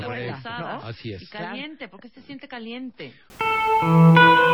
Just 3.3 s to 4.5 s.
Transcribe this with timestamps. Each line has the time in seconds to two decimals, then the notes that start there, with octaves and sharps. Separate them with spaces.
3.41 A4
3.82 E3
4.17 B4
4.37 C5